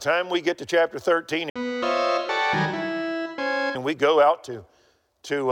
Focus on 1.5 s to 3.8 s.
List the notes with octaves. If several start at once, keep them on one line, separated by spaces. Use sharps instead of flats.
B3
F4 C5 C#5 D#5 E5
G4 A4 D5 F#5 A5 C#6
D#3 F#3 G3 G#5 A#5
E4
C#4 C5 G#5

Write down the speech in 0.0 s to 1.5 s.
time we get to chapter 13